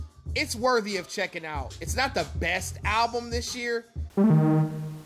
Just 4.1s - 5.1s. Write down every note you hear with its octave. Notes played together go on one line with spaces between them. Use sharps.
G3
A3
D#3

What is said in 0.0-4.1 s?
it's worthy of checking out. It's not the best album this year,